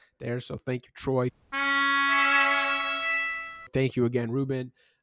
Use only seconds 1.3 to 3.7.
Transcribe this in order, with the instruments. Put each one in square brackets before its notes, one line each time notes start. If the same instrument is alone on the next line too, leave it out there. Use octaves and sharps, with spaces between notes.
[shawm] C#4
[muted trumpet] E5